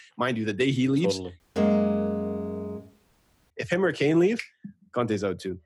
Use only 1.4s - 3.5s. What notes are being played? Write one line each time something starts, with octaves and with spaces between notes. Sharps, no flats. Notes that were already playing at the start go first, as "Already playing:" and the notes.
F#2 G#3 A#3